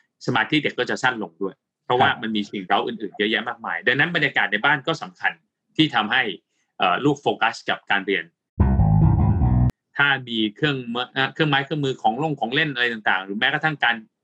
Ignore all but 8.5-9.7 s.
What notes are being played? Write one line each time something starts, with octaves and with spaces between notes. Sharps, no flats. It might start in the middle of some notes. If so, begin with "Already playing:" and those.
C2 F2 A#2
G#1
A#1 F#2 D#3 E3
G#1 C#2 C3
F2
B1 G#2